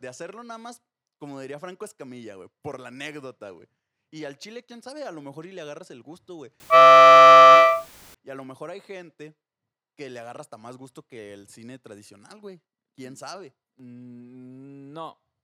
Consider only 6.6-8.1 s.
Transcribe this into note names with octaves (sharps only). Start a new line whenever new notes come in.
E5 D6